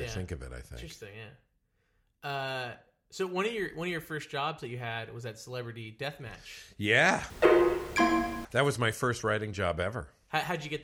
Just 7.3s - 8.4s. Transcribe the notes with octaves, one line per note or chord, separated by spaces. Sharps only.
F4 F#4 G#4 A#4 B4 D#5
A#3 E4 C6 G#6 D7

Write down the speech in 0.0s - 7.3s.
to think of it i think Interesting, yeah. Uh so one of your one of your first jobs that you had was at Celebrity Deathmatch. yeah